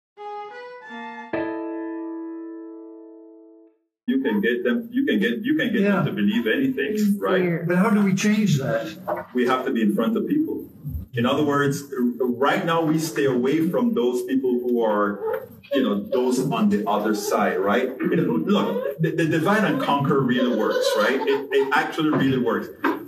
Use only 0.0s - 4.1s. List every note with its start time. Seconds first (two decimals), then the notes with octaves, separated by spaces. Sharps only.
0.18 G#4
0.52 B4
0.83 A#3 A5
1.33 E4 A4 D5 D#5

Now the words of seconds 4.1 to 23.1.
You can get them. You can get. You can get Yeah. them to believe anything, right? But how do we change that? We have to be in front of people. In other words, right now we stay away from those people who are, you know, those on the other side, right? Look, the, the divide and conquer really works, right? It, it actually really works.